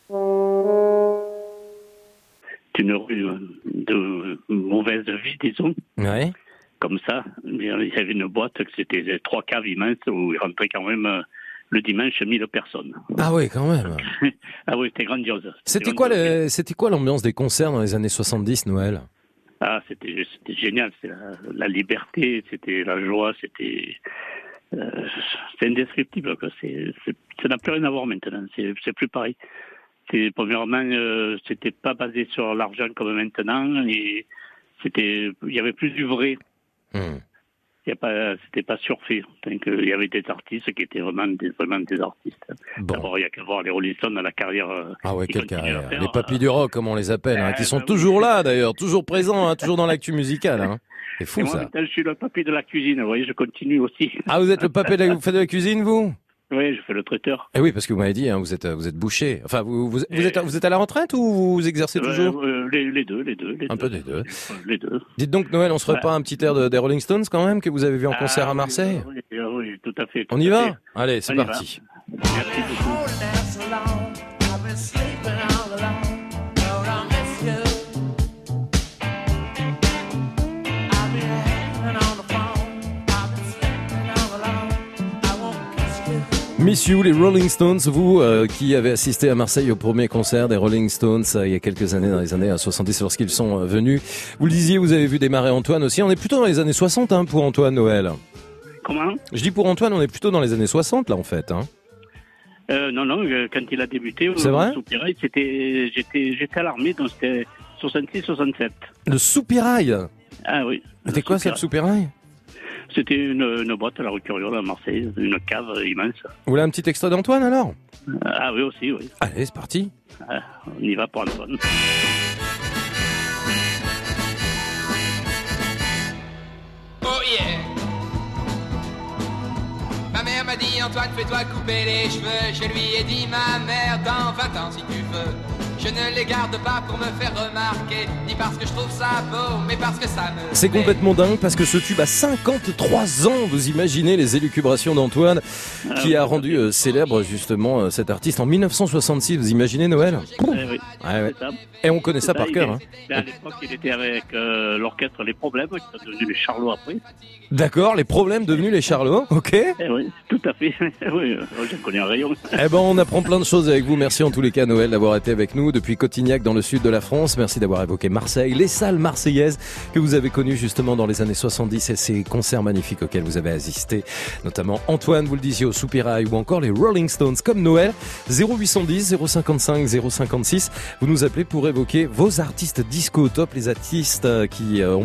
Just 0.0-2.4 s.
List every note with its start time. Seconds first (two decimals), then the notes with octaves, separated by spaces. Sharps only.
0.12 G3
0.64 G#3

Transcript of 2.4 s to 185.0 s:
une rue de mauvaise vie, disons. Ouais. Comme ça. Il y avait une boîte, c'était trois caves immenses où il rentrait quand même euh, le dimanche 1000 personnes. Ah ouais, quand même. ah oui, c'était grandiose. C'était quoi, le- c'était quoi l'ambiance des concerts dans les années 70, Noël? Ah, c'était c'était génial. C'était la, liberté, c'était la joie, c'était euh, c'est indescriptible. quoi. Ça n'a plus rien à voir maintenant. C'est plus pareil. C'est premièrement, euh, c'était pas basé sur l'argent comme maintenant, et c'était il y avait plus du vrai. Hmm. Il y a pas, c'était pas surfait. Donc, euh, il y avait des artistes qui étaient vraiment des, vraiment des artistes. D'abord, il y a qu'à voir les Rolling Stones à la carrière. euh, Ah ouais, quelle carrière. faire. Les papis du rock, comme on les appelle, hein, Euh, qui sont bah oui. toujours là d'ailleurs, toujours présents, hein, toujours dans l'actu musicale. Hein. C'est fou moi, ça. je suis le papier de la cuisine. Vous voyez, je continue aussi. Ah, vous êtes le papé de la... Vous faites de la cuisine, vous? Oui, je fais le traiteur. Eh oui, parce que vous m'avez dit, hein, vous êtes, vous êtes boucher. Enfin, vous, vous, vous êtes, vous êtes à la retraite ou vous exercez toujours Euh, euh, les, les deux, les deux. Les Un deux. peu des deux. Les deux. Dites donc, Noël, on se ferait Ouais. pas un petit air de, des Rolling Stones quand même, que vous avez vu en Ah, concert à Marseille Oui, oui, oui, tout à fait. tout On y va fait. Allez, c'est parti. Merci beaucoup. Miss You, les Rolling Stones, vous euh, qui avez assisté à Marseille au premier concert des Rolling Stones euh, il y a quelques années, dans les années euh, 70 lorsqu'ils sont euh, venus. Vous le disiez, vous avez vu démarrer Antoine aussi. On est plutôt dans les années 60 hein, pour Antoine Noël. Comment? Je dis pour Antoine, on est plutôt dans les années 60 là en fait. Hein. Euh, non, non, euh, quand il a débuté C'est vrai? j'étais, j'étais à l'armée, donc c'était 66-67. Le soupirail? Ah oui. C'était quoi ça le soupirail? C'était une, une boîte à la rue Curiole à Marseille, une cave immense. Vous voulez un petit extrait d'Antoine alors? Ah oui, aussi, oui. Allez, c'est parti. Ah, on y va pour Antoine. Oh yeah Ma mère m'a dit Antoine fais-toi couper les cheveux Je lui ai dit ma mère dans 20 ans si tu veux Je ne les garde pas pour me faire remarquer Ni parce que je trouve ça beau mais parce que ça me C'est complètement dingue parce que ce tube a 53 ans. Vous imaginez les élucubrations d'Antoine qui a rendu euh, célèbre justement euh, cet artiste en 1966. Vous imaginez Noël Eh oui, Ouais, ouais. c'est ça. Et on connaît ça par cœur. hein. À l'époque, il était avec euh, l'orchestre Les Problèmes, qui sont devenus les Charlots après. D'accord, les problèmes devenus les Charlots, ok Eh oui, tout à fait. oui, je connais un rayon. Eh ben, on apprend plein de choses avec vous. Merci en tous les cas, Noël, d'avoir été avec nous depuis Cotignac dans le sud de la France. Merci d'avoir évoqué Marseille, les salles marseillaises que vous avez connues justement dans les années 70 et ces concerts magnifiques auxquels vous avez assisté. Notamment Antoine, vous le disiez, au Soupirail ou encore les Rolling Stones comme Noël. 0810 055 056. Vous nous appelez pour évoquer vos artistes disco top, les artistes euh, qui euh, ont